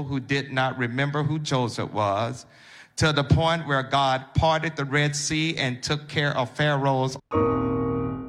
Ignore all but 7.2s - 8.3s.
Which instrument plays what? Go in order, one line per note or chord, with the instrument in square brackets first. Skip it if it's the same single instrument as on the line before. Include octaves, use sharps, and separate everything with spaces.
[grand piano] D#1 G#1 D#4 A#4 C#6 D#6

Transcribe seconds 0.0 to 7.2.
who did not remember who Joseph was, to the point where God parted the Red Sea and took care of Pharaoh's